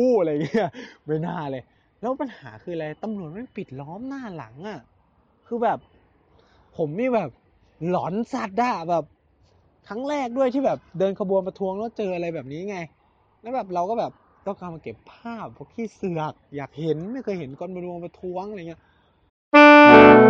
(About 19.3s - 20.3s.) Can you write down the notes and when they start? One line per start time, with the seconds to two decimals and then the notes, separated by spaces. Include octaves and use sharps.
19.54 D4
19.87 B2 A3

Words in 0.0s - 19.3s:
อะไรเงี้ยไม่น่าเลยแล้วปัญหาคืออะไรตำรวจไม่ปิดล้อมหน้าหลังอะ่ะคือแบบผมนี่แบบหลอนสัตว์อะแบบครั้งแรกด้วยที่แบบเดินขบวนประท้วงแล้วเจออะไรแบบนี้ไงแล้วแบบเราก็แบบต้องการมาเก็บภาพพวกขี้เสือกอยากเห็นไม่เคยเห็นคนประท้วงประท้วงอะไรเงี้ย